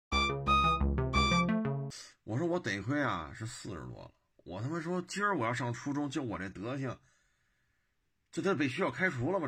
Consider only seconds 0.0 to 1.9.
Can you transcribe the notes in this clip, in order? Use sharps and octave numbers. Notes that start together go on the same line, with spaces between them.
C#2 D6
C#3
C#2 D#6
E3
C#2
C3
C#2 D6
F3
A3
C#3